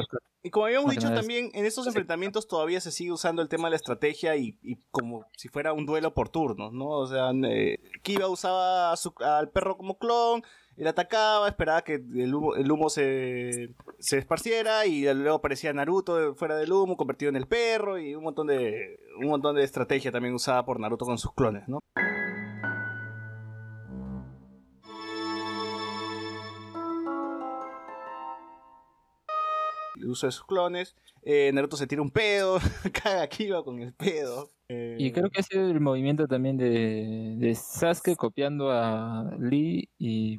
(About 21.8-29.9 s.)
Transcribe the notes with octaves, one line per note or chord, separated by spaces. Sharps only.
F#3 G#3 G#6 B6
A2
F#6
C2
G#2 E4 A4 C#6 A6
E4
E5
C#4
C5
C4
C5
A5
A#5
D#5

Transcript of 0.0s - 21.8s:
Y como habíamos dicho también, en estos enfrentamientos todavía se sigue usando el tema de la estrategia y, y como si fuera un duelo por turnos, ¿no? O sea, eh, Kiba usaba a su- al perro como clon, él atacaba, esperaba que el humo, el humo se, se esparciera y luego aparecía Naruto fuera del humo, convertido en el perro y un montón de un montón de estrategia también usada por Naruto con sus clones, ¿no?